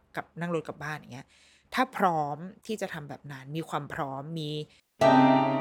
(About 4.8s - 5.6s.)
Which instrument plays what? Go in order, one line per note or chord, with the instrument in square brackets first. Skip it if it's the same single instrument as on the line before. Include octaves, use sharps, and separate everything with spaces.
[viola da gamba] C#3 C4 [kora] D4 D#4 [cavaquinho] G4 [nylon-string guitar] E5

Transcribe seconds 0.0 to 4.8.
กลับนั่งรถกลับบ้านอย่างเงี้ยถ้าพร้อมที่จะทำแบบนั้น มีความพร้อมมี